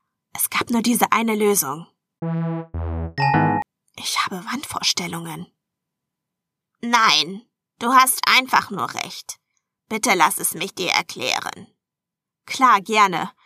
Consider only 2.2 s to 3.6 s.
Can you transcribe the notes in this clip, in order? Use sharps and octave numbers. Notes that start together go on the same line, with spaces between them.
E3
E2
C#3 G#5 A5 A#6
G#2 D#3 E3 B3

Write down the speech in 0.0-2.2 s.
Es gab nur diese eine Lösung.